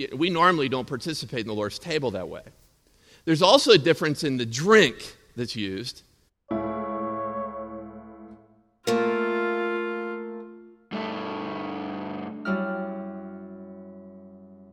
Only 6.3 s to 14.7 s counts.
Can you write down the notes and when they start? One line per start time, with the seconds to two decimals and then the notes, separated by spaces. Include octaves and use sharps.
6.51 C#2 A2 E4 C#5
8.87 A3 A#3 F4
10.92 G2 A3
12.45 F#2 G3 E4 F6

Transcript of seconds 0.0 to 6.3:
we normally don't participate in the Lord's table that way. There's also a difference in the drink that's used